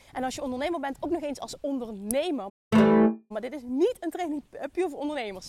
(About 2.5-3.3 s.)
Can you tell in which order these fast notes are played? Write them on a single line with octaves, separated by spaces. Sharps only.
A3 E3 G3